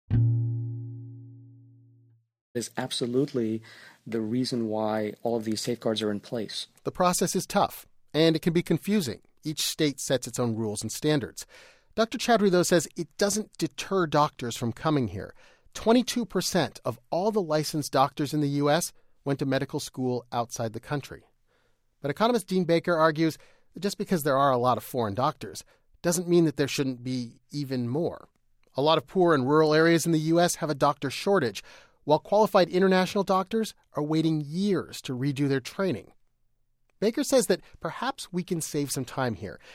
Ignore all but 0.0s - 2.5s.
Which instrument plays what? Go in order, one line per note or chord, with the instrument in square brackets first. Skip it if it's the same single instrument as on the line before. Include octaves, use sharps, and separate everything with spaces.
[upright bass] A#2 C#4